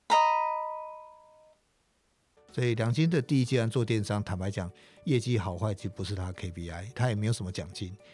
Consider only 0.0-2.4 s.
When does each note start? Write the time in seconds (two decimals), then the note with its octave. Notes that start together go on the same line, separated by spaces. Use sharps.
0.10 D#5 A#5 B5